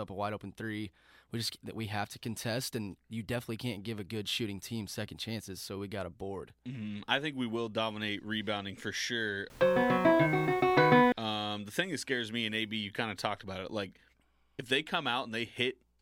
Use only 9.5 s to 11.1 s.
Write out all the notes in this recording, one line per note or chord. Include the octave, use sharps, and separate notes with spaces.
F#3 C5
B3
F#3
E4
D#3
F#4
F#4
F#4
D#3 B4
B3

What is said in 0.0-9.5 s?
up a wide open three. We just that we have to contest, and you definitely can't give a good shooting team second chances. So we got a board. Mm, I think we will dominate rebounding for sure.